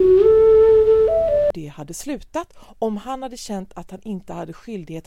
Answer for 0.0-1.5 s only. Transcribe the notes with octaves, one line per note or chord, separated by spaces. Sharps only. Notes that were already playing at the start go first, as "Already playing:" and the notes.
Already playing: F#4
A4
A4
E5
D5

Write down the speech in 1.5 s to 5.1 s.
det hade slutat om han hade känt att han inte hade skyldighet